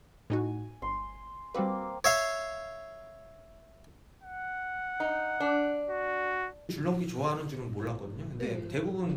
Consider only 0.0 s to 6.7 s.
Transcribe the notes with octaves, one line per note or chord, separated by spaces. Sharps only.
A2 D#4 F#4 G#5
G1 C6
G3 A#3 C4 F#4 B4 D6
C#5 E5 F5
F#5
D#4
D4
F#4